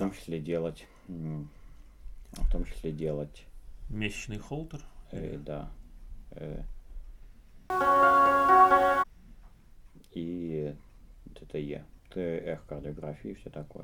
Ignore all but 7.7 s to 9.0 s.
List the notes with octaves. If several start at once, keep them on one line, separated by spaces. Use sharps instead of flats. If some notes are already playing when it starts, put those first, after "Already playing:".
Already playing: F#4
C#4
F5
C#5
F#4
C#4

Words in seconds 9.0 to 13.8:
и ТТЕ, эхокардиографии и все такое.